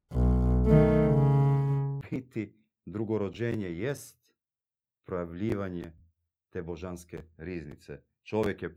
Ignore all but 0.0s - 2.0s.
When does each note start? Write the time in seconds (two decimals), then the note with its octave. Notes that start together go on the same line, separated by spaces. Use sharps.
0.13 B1
0.66 D#3 A3
1.07 C#3